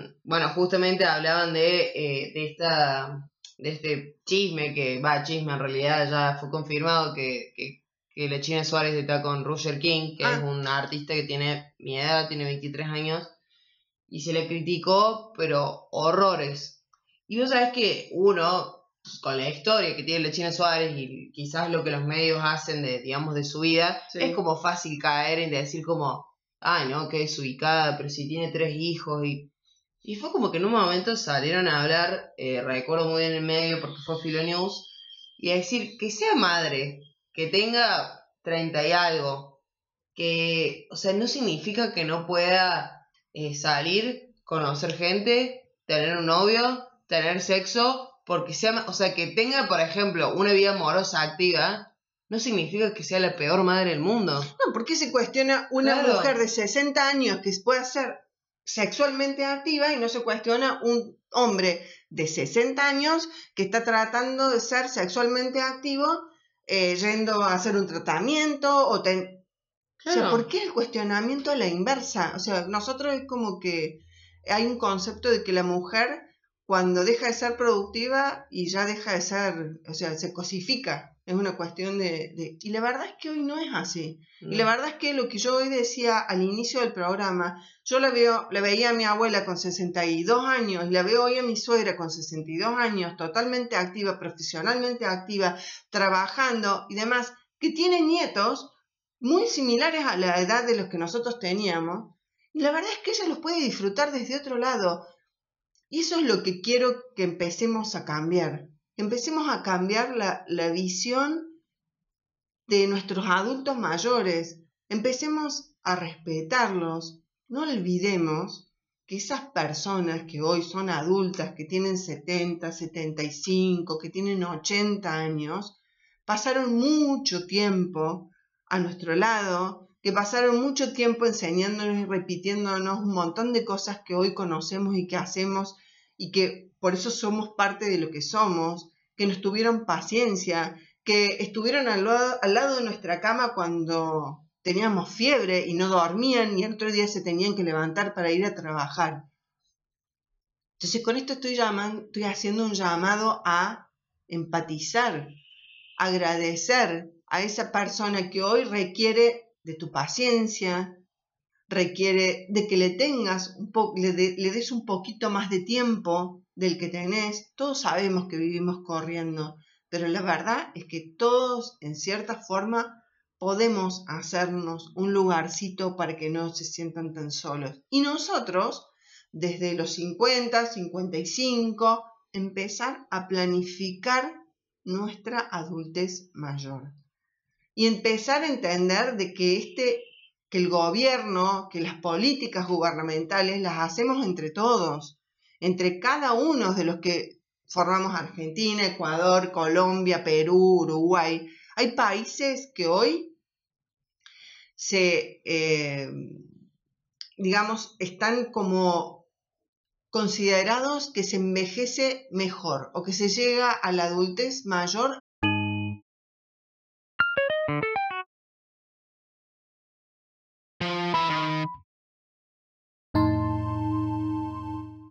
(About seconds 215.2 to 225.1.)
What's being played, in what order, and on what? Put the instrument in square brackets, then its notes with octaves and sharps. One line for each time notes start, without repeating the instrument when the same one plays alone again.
[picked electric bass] G#2 [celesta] D#4 D#7 F#7
[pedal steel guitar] F6
C#5
D#5
D3
A4
G5
F#4
[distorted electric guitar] F3
[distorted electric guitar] E3 E5 [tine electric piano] B5
[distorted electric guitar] D#3
[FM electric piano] F2 A2 D#4 A5 C6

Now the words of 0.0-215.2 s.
bueno, justamente hablaban de, eh, de esta de este chisme que va chisme en realidad ya fue confirmado que, que, que Lechina Suárez está con Roger King que es ah. un artista que tiene mi edad tiene 23 años y se le criticó pero horrores y vos sabés que uno con la historia que tiene China Suárez y quizás lo que los medios hacen de, digamos, de su vida, es como fácil caer en decir como, ay, no, que es ubicada, pero si tiene tres hijos y... Y fue como que en un momento salieron a hablar, eh, recuerdo muy bien en el medio porque fue Filo News, y a decir que sea madre, que tenga 30 y algo, que, o sea, no significa que no pueda eh, salir, conocer gente, tener un novio, tener sexo porque sea, o sea, que tenga, por ejemplo, una vida amorosa activa, no significa que sea la peor madre del mundo. No, porque se cuestiona una mujer de 60 años que pueda ser sexualmente activa y no se cuestiona un hombre de 60 años que está tratando de ser sexualmente activo eh, yendo a hacer un tratamiento o, o sea, ¿por qué el cuestionamiento a la inversa? O sea, nosotros es como que hay un concepto de que la mujer cuando deja de ser productiva y ya deja de ser, o sea, se cosifica. Es una cuestión de, Y la verdad es que hoy no es así. Y la verdad es que lo que yo hoy decía al inicio del programa, yo la, veo, la veía a mi abuela con 62 años, y la veo hoy a mi suegra con 62 años, totalmente activa, profesionalmente activa, trabajando y demás, que tiene nietos muy similares a la edad de los que nosotros teníamos. Y la verdad es que ella los puede disfrutar desde otro lado. Y eso es lo que quiero que empecemos a cambiar. Empecemos a cambiar la, visión de nuestros adultos mayores. Empecemos a respetarlos. No olvidemos que esas personas que hoy son adultas, que tienen 70, 75, que tienen 80 años, pasaron mucho tiempo a nuestro lado, que pasaron mucho tiempo enseñándonos y repitiéndonos un montón de cosas que hoy conocemos y que hacemos y que por eso somos parte de lo que somos, que nos tuvieron paciencia, que estuvieron al lado, de nuestra cama cuando teníamos fiebre y no dormían y el otro día se tenían que levantar para ir a trabajar. Entonces con esto estoy, llamando, estoy haciendo un llamado a empatizar, agradecer a esa persona que hoy requiere de tu paciencia, requiere de que le tengas un poco, le, le des un poquito más de tiempo del que tenés. Todos sabemos que vivimos corriendo, pero la verdad es que todos, en cierta forma, podemos hacernos un lugarcito para que no se sientan tan solos. Y nosotros, desde los 50, 55, empezar a planificar nuestra adultez mayor. Y empezar a entender de que este que el gobierno, que las políticas gubernamentales las hacemos entre todos, entre cada uno de los que formamos Argentina, Ecuador, Colombia, Perú, Uruguay. Hay países que hoy se, eh, digamos, están como considerados que se envejece mejor o que se llega a la adultez mayor